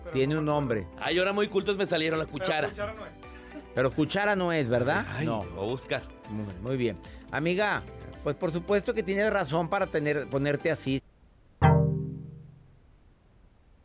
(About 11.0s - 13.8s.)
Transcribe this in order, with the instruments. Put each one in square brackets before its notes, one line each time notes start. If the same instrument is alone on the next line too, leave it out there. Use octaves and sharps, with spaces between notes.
[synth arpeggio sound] F2 C3 D#3 G3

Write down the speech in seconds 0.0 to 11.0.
Tiene un nombre. Ay, ahora muy cultos me salieron la pero cuchara. cuchara no es. Pero cuchara no es, ¿verdad? Ay, no. lo voy a buscar. Muy, muy bien. Amiga, pues por supuesto que tienes razón para tener, ponerte así.